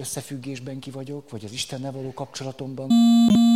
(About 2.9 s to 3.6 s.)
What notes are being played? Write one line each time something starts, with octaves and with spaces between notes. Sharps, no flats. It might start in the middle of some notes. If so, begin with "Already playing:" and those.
Already playing: A#3
G#3
A#3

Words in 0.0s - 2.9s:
összefüggésben ki vagyok, vagy az Istennel való kapcsolatomban